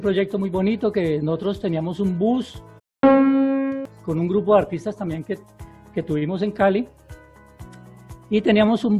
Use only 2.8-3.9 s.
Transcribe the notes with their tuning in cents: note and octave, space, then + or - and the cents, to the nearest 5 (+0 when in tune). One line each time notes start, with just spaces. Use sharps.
C#4 -40